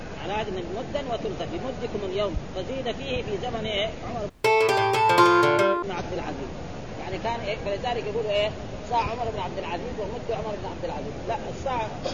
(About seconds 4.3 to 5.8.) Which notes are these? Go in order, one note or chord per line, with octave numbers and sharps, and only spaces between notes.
A3 A4
A2
G4
A2
A2 A4
F3
F4
A2
D3
G3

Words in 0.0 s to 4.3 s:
على عهد النبي مدا وثلثا. بمدكم اليوم. فزيد فيه في زمن عمر